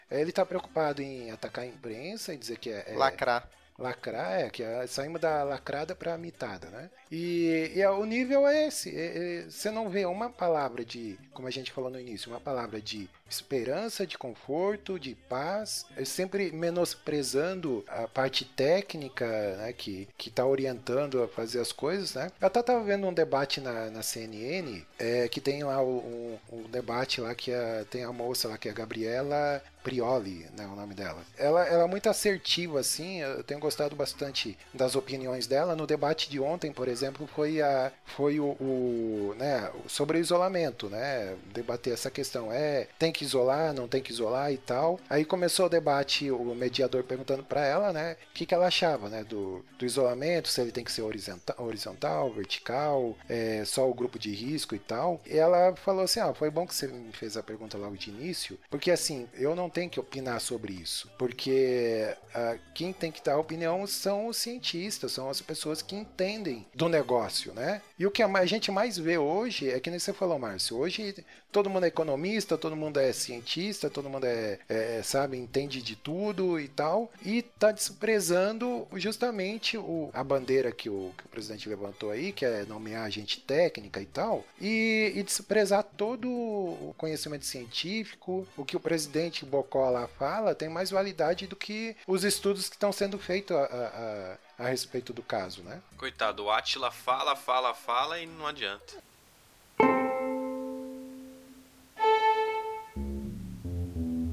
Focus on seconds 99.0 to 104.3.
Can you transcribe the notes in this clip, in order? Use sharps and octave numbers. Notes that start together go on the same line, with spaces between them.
C4 A4
A4
C#2
D1
F2
E2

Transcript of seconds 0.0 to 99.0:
Ele tá preocupado em atacar a imprensa e dizer que é, é- Lacrar. Lacrar, é, que é, saímos da lacrada pra mitada, né? E, e é- o nível é esse. é- é- você não vê uma palavra de, como a gente falou no início, uma palavra de esperança, de conforto, de paz, é sempre menosprezando a parte técnica, né, que, que tá orientando a fazer as coisas, né? Eu até tava vendo um debate na, na CNN, é, que tem lá um, um debate lá que é- tem a moça lá que é a Gabriela Prioli, né, o nome dela. Ela, ela é muito assertiva, assim, eu tenho gostado bastante das opiniões dela. No debate de ontem, por exemplo, foi, a, foi o, o, né, sobre o isolamento, né, debater essa questão, é, tem que isolar, não tem que isolar e tal. Aí começou o debate, o mediador perguntando para ela, né, o que, que ela achava, né, do, do isolamento, se ele tem que ser horizontal, horizontal vertical, é, só o grupo de risco e tal. E ela falou assim, ah, foi bom que você me fez a pergunta logo de início, porque assim, eu não tenho que opinar sobre isso, porque ah, quem tem que dar opinião são os cientistas, são as pessoas que entendem do negócio, né? E o que a gente mais vê hoje é que nem você falou, Márcio, hoje todo mundo é economista, todo mundo é, é cientista, todo mundo é, é, sabe, entende de tudo e tal, e tá desprezando justamente o, a bandeira que o, que o presidente levantou aí, que é nomear gente técnica e tal, e, e desprezar todo o conhecimento científico, o que o presidente Bocó lá fala tem mais validade do que os estudos que estão sendo feitos a, a, a a respeito do caso, né? Coitado, o Atila fala, fala, fala e não adianta.